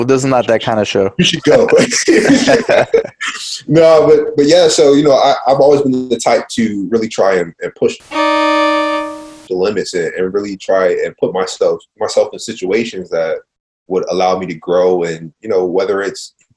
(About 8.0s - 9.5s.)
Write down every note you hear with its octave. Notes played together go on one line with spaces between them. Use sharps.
D#4 D5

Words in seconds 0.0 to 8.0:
Well, this is not that kind of show. You should go. no, but but yeah. So you know, I, I've always been the type to really try and, and push